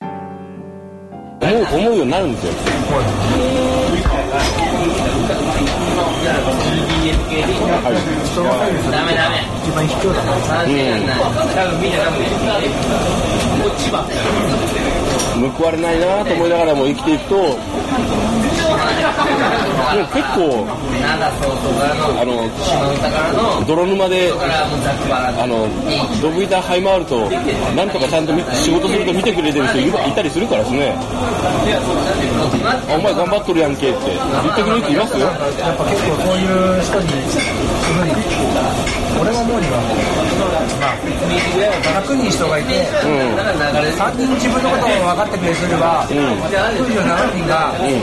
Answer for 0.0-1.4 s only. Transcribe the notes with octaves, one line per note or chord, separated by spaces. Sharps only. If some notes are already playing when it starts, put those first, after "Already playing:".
F#2 D3 G3 G5 A5
F#2 D3 G3
E2 C#3 E3 G#3 F5 G5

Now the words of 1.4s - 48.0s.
思う思うようになるんですよ。人のせい報われないなと思いながらも生きていくと、結構、あの、泥沼で、あの、ドブ板這い回ると、なんとかちゃんと仕事すると見てくれてる人いたりするからですね。お前頑張っとるやんけって言ってくれる人います？よ。やっぱ結構そういう人に、俺が思うには、まあ、100人人がいて、うん。3人自分のことを分かってくれる人いれば、97人が